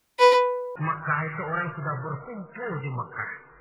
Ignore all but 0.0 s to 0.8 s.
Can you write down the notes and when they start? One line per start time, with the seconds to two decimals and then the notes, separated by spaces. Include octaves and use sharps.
0.19 B4